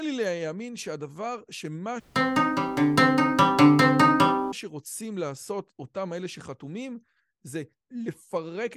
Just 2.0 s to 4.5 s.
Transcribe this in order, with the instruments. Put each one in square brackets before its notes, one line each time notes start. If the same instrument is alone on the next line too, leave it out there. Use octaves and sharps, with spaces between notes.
[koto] C4
D#4
G3
D3
C4
D#4
G3
D3
C4
D#4
G3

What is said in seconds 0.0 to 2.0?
לי להאמין שהדבר, שמה